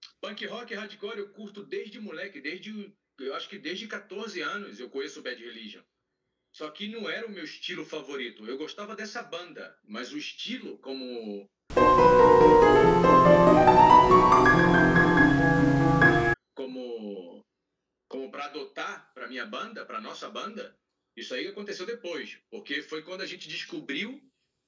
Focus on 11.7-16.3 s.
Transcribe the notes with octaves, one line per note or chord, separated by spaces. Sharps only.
B2 C5
F#3 B4
B2 A#4
F#3 A#4
C3 G#4
A4
F3
C3 C5
F3 D5
B2 D#5
G5
F#3 A5
A#5
B2 B5
F#3 C#6
C3 D6
G#6
F3
G#6
C3 G6
F3 G#6
C#3 G#6
E3
C#3
E3
A#2 G#6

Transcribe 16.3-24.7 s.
como como para adotar para minha banda, para nossa banda, isso aí aconteceu depois, porque foi quando a gente descobriu